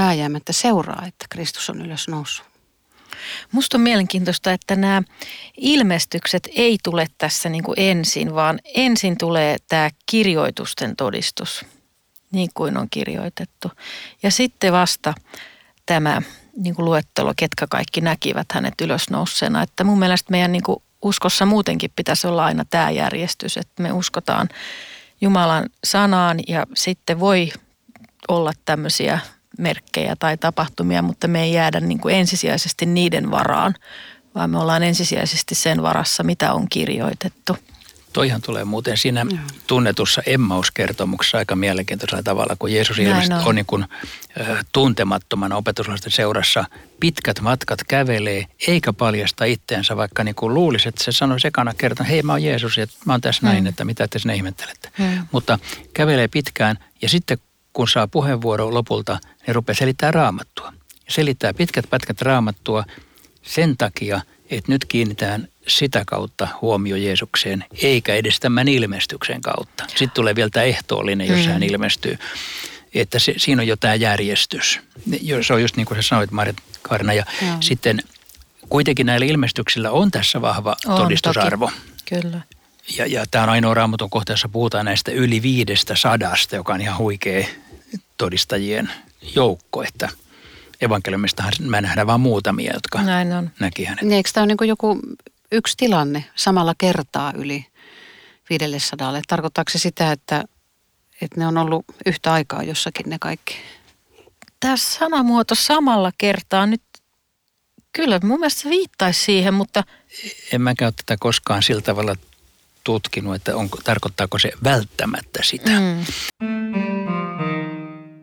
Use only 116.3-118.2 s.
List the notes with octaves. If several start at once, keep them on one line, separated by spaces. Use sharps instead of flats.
A3
G3
F3
D#3